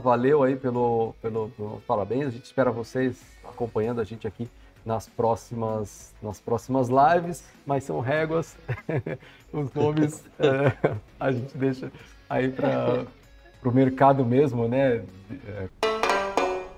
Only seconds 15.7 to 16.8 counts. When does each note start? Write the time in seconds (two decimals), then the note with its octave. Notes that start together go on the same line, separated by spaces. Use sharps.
15.83 A3
16.03 F#3
16.09 G3
16.37 F#3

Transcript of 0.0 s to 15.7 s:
valeu aí pelo, pelo, pelos parabéns. A gente espera vocês acompanhando a gente aqui nas próximas, nas próximas lives, mas são réguas. Os nomes é, a gente deixa aí para o mercado mesmo, né? É,